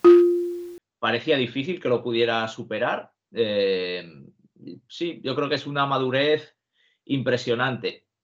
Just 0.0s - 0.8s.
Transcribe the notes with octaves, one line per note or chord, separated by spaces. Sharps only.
F4